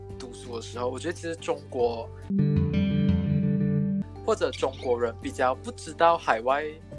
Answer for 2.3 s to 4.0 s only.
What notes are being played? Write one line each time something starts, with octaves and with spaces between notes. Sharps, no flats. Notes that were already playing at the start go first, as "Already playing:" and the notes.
Already playing: G3
D3
F2
F2 G3
D3
F2
D3
D3
D3